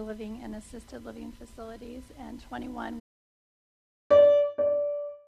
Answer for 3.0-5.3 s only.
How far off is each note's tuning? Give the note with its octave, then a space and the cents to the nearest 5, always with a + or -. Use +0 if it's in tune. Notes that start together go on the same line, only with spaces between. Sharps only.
D5 -20
D5 -15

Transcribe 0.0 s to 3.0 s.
living in assisted living facilities, and 21